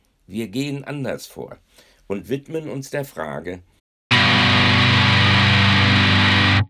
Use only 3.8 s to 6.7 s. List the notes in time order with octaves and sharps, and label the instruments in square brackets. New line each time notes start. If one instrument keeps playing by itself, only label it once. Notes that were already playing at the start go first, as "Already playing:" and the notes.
[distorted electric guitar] G2 B2